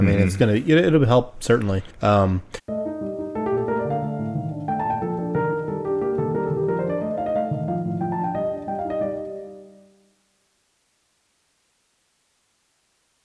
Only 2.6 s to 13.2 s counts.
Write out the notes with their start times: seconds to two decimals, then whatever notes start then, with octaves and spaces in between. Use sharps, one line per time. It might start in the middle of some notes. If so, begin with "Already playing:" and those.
2.68 A3 D#5
2.85 D#4
3.01 G3
3.19 D#4
3.35 A3 A4
3.46 G4
3.52 A#2
3.57 A4
3.68 A3 A#4
3.79 D5
3.85 D3
3.90 F5
4.02 A3
4.18 A2
4.35 D#3
4.51 D4
4.68 A3 G5
4.79 A5
4.84 A#2
4.90 G5
5.02 F3 A4
5.19 D4 A4
5.35 D#3 A#4
5.51 D#4
5.68 G3 A4
5.84 D4 G4
6.01 A#3 G4
6.18 D#3 A4
6.34 G3 A#4
6.46 A4
6.51 D#3
6.57 G4
6.68 F3 A#4
6.79 C5
6.85 D4 D5
7.01 A3 D#5
7.18 D#4 F5
7.26 D#5
7.34 A3 F5
7.51 D#3
7.68 F3 F5
7.84 A2
8.01 F3 G5
8.12 A5
8.18 D4
8.24 G5
8.35 G3 D#5
8.51 D4
8.67 G3 G5
8.79 F5
8.85 D#4
8.90 D#5
9.01 G3 D5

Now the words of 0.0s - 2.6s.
I mean, it's gonna it, it'll help certainly. Um,